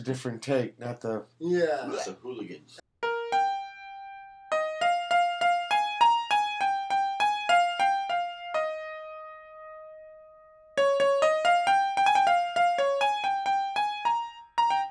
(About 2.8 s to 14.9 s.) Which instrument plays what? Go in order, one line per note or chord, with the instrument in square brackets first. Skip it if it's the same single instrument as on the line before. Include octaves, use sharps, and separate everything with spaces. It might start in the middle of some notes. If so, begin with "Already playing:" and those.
[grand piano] A#4
G5
D#5
F5
F5
F5
G#5
A#5
G#5
G5
G5
G#5
F5
G5
F5
D#5
C#5
C#5
D#5
F5
G5
G5
G#5
G5
F5
F5
C#5
G#5
G5
G5
G#5
A#5
A#5
G5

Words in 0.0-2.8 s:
different take, not the. Yeah, With the hooligans.